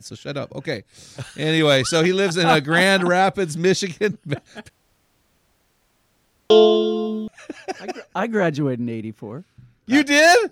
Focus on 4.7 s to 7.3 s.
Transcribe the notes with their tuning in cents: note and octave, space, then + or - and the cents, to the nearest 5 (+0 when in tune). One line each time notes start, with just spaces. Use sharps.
A3 -25 F4 +0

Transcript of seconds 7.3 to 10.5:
I, gr- I graduated in '84 you did?